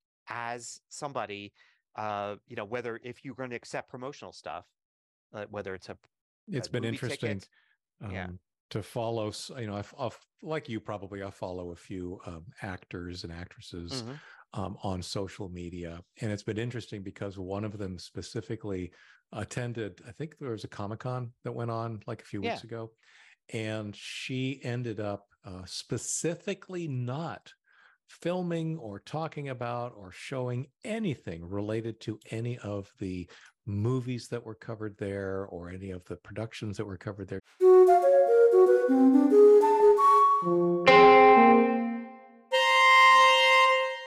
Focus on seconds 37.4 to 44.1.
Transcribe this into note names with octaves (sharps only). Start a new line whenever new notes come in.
F#4
F5
C#5
A#4
F#4
B4
C4
D4
G#4
A5
G#4
C#6
F3
C4 G#4 C5
A#3
C5 A#5 C6